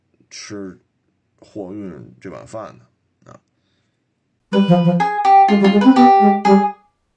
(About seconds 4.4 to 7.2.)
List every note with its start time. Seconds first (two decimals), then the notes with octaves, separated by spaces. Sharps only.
4.52 G3 B4
4.68 F3
4.84 F3
5.00 G#4
5.25 G4
5.48 G#3 F4
5.60 G3
5.64 F4
5.73 G#3
5.81 C4 B4
5.96 B3 G4
6.20 G#3
6.45 G3 G#4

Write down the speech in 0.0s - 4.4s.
吃。货运这碗饭呢，啊，